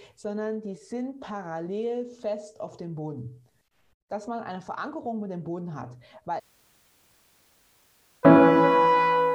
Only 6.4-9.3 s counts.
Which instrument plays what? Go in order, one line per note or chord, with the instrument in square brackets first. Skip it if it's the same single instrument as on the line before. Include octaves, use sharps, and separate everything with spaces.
[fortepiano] E3 C#4 [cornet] B4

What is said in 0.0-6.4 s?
sondern die sind parallel fest auf dem Boden dass man eine Verankerung mit dem Boden hat, weil